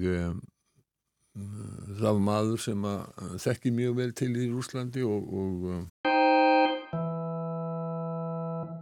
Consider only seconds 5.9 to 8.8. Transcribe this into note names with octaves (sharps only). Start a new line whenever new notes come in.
D#4 C5 G5
E3